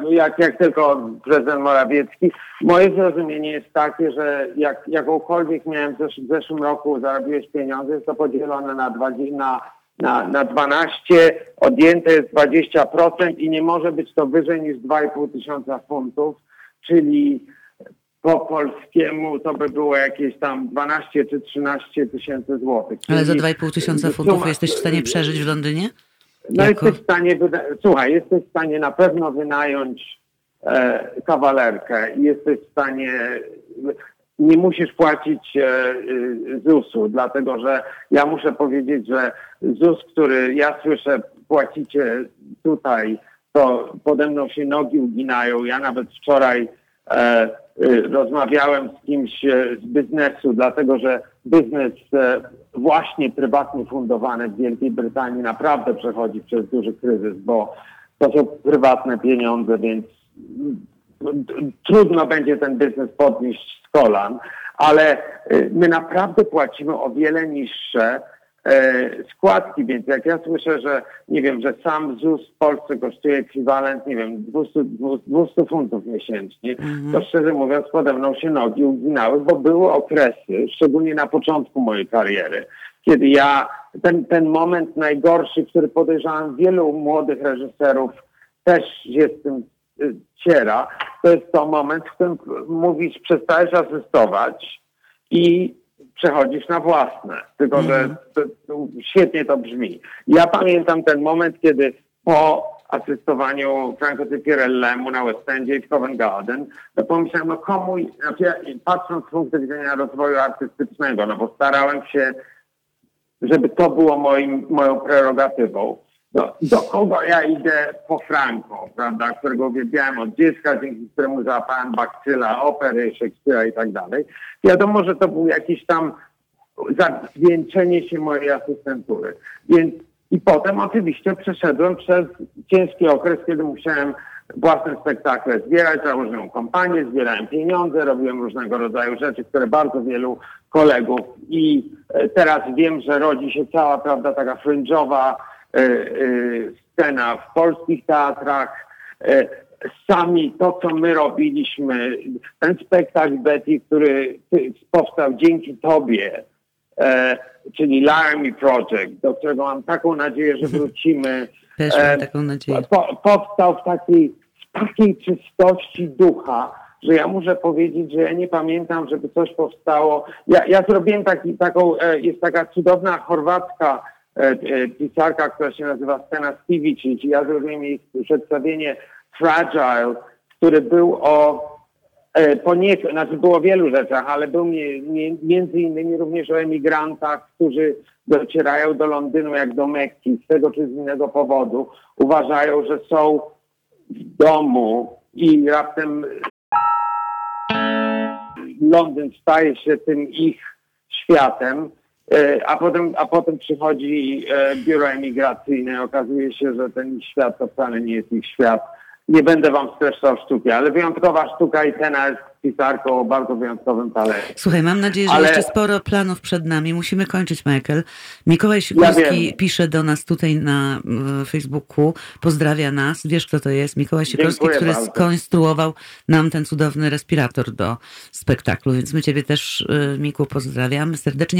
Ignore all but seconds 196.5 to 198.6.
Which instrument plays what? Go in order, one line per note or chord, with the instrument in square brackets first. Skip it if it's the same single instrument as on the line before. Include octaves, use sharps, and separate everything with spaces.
[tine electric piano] G#5 A#5 E6
[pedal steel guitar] A3 C#4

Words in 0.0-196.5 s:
jak, jak tylko prezydent Morawiecki, moje zrozumienie jest takie, że jak jakąkolwiek miałem w zeszłym roku, zarobiłeś pieniądze, jest to podzielone na, 20, na, na, na 12, odjęte jest 20% i nie może być to wyżej niż 2,5 tysiąca funtów, czyli po polskiemu to by było jakieś tam 12 czy 13 tysięcy złotych. Ale za 2,5 tysiąca funtów jesteś w stanie przeżyć w Londynie? No jako? jesteś w stanie, słuchaj, jesteś w stanie na pewno wynająć e, kawalerkę i jesteś w stanie, nie musisz płacić e, e ZUS-u, dlatego że ja muszę powiedzieć, że ZUS, który ja słyszę, płacicie tutaj, to pode mną się nogi uginają. Ja nawet wczoraj rozmawiałem z kimś e, z biznesu, dlatego że biznes e, właśnie prywatnie fundowany w Wielkiej Brytanii naprawdę przechodzi przez duży kryzys, bo to są prywatne pieniądze, więc mm, trudno będzie ten biznes podnieść z kolan, ale y, my naprawdę płacimy o wiele niższe E, składki, więc jak ja słyszę, że nie wiem, że sam ZUS w Polsce kosztuje ekwiwalent, nie wiem, 200, 200 funtów miesięcznie, mhm. to szczerze mówiąc pode mną się nogi uginały, bo były okresy, szczególnie na początku mojej kariery, kiedy ja, ten, ten moment najgorszy, który podejrzewam wielu młodych reżyserów też się z tym y, ciera, to jest to moment, w którym mówisz, przestajesz asystować i przechodzisz na własne. Tylko, że mhm. to, to, świetnie to brzmi. Ja pamiętam ten moment, kiedy po asystowaniu Franco Tipirellemu na West Endzie i w Covent Garden, to pomyślałem, no komu, znaczy ja, patrząc z punktu widzenia rozwoju artystycznego, no bo starałem się, żeby to było moim, moją prerogatywą, do, do kogo ja idę po Franco, prawda, którego uwielbiałem od dziecka, dzięki któremu załapałem bakcyla, opery, Szekspira i tak dalej. Wiadomo, że to był jakiś tam zwieńczenie się mojej asystentury. Więc i potem oczywiście przeszedłem przez ciężki okres, kiedy musiałem własne spektakle zbierać, założyłem kompanię, zbierałem pieniądze, robiłem różnego rodzaju rzeczy, które bardzo wielu kolegów i e, teraz wiem, że rodzi się cała, prawda, taka fringe'owa scena w polskich teatrach. E, sami to, co my robiliśmy, ten spektakl Betty, który powstał dzięki Tobie, czyli Laramie Project, do którego mam taką nadzieję, że wrócimy. Też mam taką nadzieję. Po, powstał w takiej, w takiej czystości ducha, że ja muszę powiedzieć, że ja nie pamiętam, żeby coś powstało. Ja, ja zrobiłem taki, taką, jest taka cudowna chorwacka E, e, pisarka, która się nazywa Stena Stivic, czyli ja zrobiłem jej przedstawienie Fragile, który był o e, po nie, znaczy było o wielu rzeczach, ale był nie, między innymi również o emigrantach, którzy docierają do Londynu jak do Mekki z tego czy z innego powodu. Uważają, że są w domu i raptem